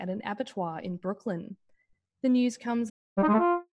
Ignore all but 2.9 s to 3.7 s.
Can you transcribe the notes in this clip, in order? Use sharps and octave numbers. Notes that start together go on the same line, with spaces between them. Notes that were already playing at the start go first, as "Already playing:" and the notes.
G3
D#4
G#3
A3
F4